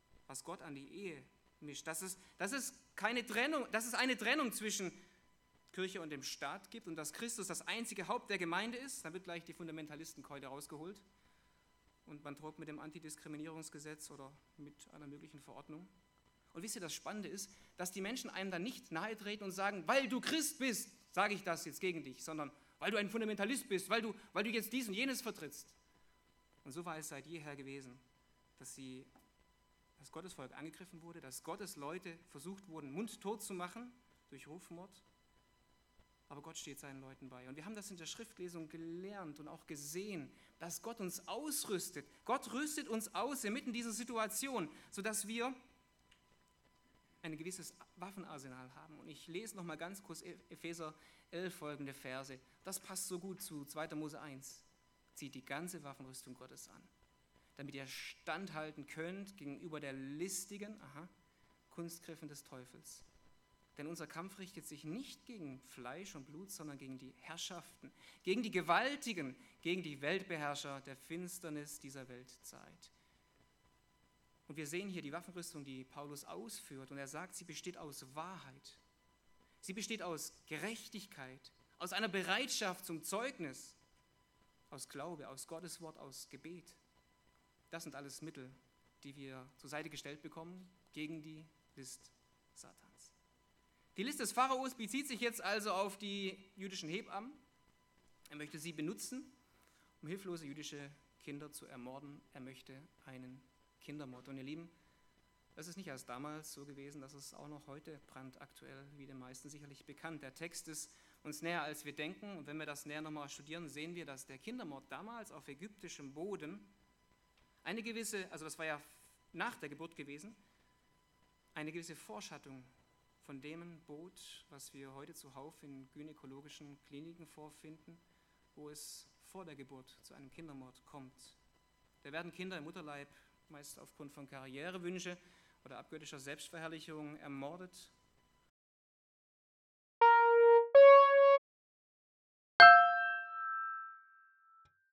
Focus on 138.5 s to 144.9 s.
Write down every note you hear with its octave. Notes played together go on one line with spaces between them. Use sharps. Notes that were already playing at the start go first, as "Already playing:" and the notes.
A#4
C#5
F5 E6 G6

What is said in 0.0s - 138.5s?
was Gott an die Ehe mischt. Das ist, das ist keine Trennung, das ist eine Trennung zwischen Kirche und dem Staat gibt und dass Christus das einzige Haupt der Gemeinde ist, dann wird gleich die Fundamentalistenkeule rausgeholt und man droht mit dem Antidiskriminierungsgesetz oder mit einer möglichen Verordnung. Und wisst ihr, das Spannende ist, dass die Menschen einem dann nicht nahe treten und sagen, weil du Christ bist, sage ich das jetzt gegen dich, sondern weil du ein Fundamentalist bist, weil du, weil du jetzt dies und jenes vertrittst. Und so war es seit jeher gewesen, dass sie, das Gottesvolk angegriffen wurde, dass Gottes Leute versucht wurden, mundtot zu machen durch Rufmord aber Gott steht seinen Leuten bei. Und wir haben das in der Schriftlesung gelernt und auch gesehen, dass Gott uns ausrüstet. Gott rüstet uns aus inmitten dieser Situation, sodass wir ein gewisses Waffenarsenal haben. Und ich lese noch mal ganz kurz Epheser 11 folgende Verse. Das passt so gut zu 2. Mose 1. Zieht die ganze Waffenrüstung Gottes an, damit ihr standhalten könnt gegenüber der listigen aha, Kunstgriffen des Teufels. Denn unser Kampf richtet sich nicht gegen Fleisch und Blut, sondern gegen die Herrschaften, gegen die Gewaltigen, gegen die Weltbeherrscher der Finsternis dieser Weltzeit. Und wir sehen hier die Waffenrüstung, die Paulus ausführt. Und er sagt, sie besteht aus Wahrheit. Sie besteht aus Gerechtigkeit, aus einer Bereitschaft zum Zeugnis, aus Glaube, aus Gottes Wort, aus Gebet. Das sind alles Mittel, die wir zur Seite gestellt bekommen gegen die List Satans. Die Liste des Pharaos bezieht sich jetzt also auf die jüdischen Hebammen. Er möchte sie benutzen, um hilflose jüdische Kinder zu ermorden. Er möchte einen Kindermord. Und ihr Lieben, das ist nicht erst damals so gewesen, das ist auch noch heute brandaktuell, wie den meisten sicherlich bekannt. Der Text ist uns näher, als wir denken. Und wenn wir das näher nochmal studieren, sehen wir, dass der Kindermord damals auf ägyptischem Boden eine gewisse, also das war ja nach der Geburt gewesen, eine gewisse Vorschattung von dem Boot, was wir heute zuhauf in gynäkologischen Kliniken vorfinden, wo es vor der Geburt zu einem Kindermord kommt. Da werden Kinder im Mutterleib meist aufgrund von Karrierewünsche oder abgöttischer Selbstverherrlichung ermordet